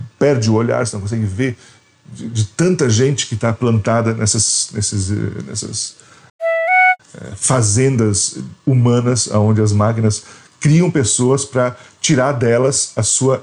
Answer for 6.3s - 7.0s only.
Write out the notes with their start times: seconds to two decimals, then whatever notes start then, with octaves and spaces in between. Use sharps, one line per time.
6.41 E5
6.68 F#5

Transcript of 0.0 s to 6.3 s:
perde o olhar, você não consegue ver de, de tanta gente que está plantada nessas, nesses, eh, nessas